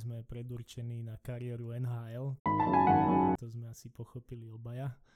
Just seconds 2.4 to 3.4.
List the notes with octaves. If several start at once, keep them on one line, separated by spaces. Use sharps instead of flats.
G#1 B5
A5
F#2 C#3
G#5
G#1 F#5
F#2 C#3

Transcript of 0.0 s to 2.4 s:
sme predurčení na kariéru NHL,